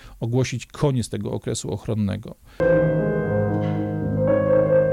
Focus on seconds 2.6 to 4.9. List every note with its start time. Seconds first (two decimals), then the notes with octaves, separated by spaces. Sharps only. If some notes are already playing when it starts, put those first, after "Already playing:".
Already playing: A1 D#3 B4 C5
2.72 D#3
2.98 G#3
3.24 G#2
3.50 D#3
3.75 D#3
4.02 G#1
4.17 C5
4.27 D#3 C#5
4.46 C5
4.53 D#3
4.66 C5